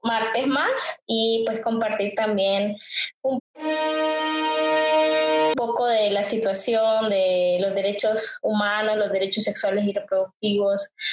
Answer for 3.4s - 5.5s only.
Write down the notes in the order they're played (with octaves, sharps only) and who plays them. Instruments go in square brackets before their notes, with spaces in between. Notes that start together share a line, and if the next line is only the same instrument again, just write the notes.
[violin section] D#4 A#4 D#5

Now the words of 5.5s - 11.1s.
poco de la situación de los derechos humanos, los derechos sexuales y reproductivos,